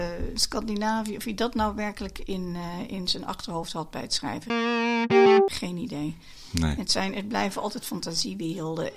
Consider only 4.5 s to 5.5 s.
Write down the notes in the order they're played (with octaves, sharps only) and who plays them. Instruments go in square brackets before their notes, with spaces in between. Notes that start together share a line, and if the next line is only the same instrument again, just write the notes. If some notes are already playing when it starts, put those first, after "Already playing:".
Already playing: [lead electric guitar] A#3
[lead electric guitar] A#3 [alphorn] G4
[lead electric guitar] A3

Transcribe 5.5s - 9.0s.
Geen idee. Nee. Het, zijn, het blijven altijd fantasiebeelden.